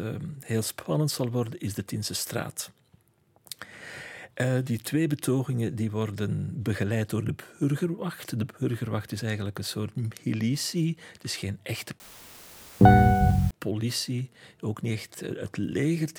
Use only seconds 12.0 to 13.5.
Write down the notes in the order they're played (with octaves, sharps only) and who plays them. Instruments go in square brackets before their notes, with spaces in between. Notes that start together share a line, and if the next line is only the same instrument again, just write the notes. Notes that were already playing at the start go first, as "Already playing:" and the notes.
[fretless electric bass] E1 A#1 A#2 [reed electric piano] G2 F#5
[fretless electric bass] G#1 C#2 F#2